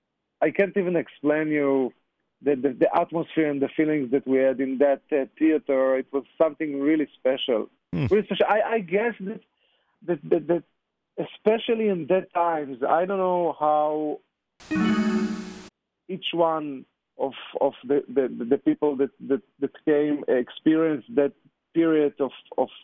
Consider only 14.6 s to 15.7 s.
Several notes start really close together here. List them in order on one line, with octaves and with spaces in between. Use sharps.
D#4 F#3 A3 F#4 G#3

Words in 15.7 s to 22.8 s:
each one of of the, the, the people that, that, that came experienced that period of, of